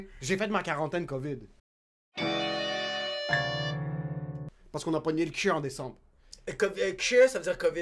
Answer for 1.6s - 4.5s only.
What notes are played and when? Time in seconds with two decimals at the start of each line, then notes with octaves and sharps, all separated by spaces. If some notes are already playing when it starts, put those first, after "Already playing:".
2.18 C#2 E3 F#4 D5 D#5 C#7
3.29 D2 C3 E3 C#5 F5 G#6 A6